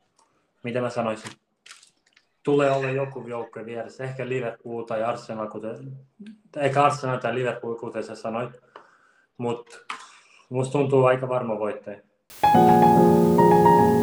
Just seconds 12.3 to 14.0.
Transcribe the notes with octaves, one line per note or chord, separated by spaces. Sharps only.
G#5
A#2 F3 G#3 F#5
G#5
G#5
A#2 F3 G#3
A#2 F3 G#3 A#5
G#5
A#5
A#2 F3 G#3 G#5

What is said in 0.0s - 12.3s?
mitä mä sanoisin, tulee olla joku joukko vieressä, ehkä Liverpool tai Arsenal, kuten, eikä Arsenal tai Liverpool, kuten sä sanoit, mutta musta tuntuu aika varma voittaja.